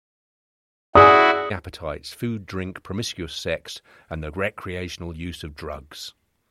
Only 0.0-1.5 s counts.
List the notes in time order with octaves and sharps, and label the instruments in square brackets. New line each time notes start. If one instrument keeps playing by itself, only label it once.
[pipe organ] E4 F#4 [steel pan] G#4 D5 [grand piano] D#6